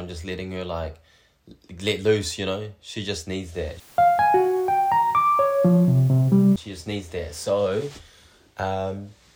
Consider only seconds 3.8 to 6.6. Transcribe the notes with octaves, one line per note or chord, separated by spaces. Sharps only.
F5
G#5
F#4
G5
A#5
D6
C#5
F3
C3
C3
G3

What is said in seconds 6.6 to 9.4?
She just needs that. So um